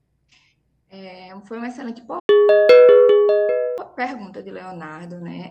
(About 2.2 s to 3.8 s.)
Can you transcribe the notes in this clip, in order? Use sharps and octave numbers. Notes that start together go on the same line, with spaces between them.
G#4
D#5
B4
G#4
G#4
D#5
B4